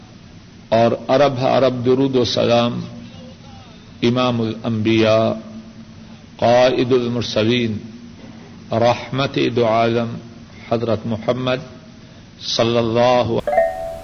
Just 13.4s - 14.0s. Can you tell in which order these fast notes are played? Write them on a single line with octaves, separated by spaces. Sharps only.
D5 F#5 E5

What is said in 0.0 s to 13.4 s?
اور عرب ہاں عرب درود و سلام۔ امام الانبیاء، قائد المرسلین، رحمت دو عالم، حضرت محمد صلی اللہ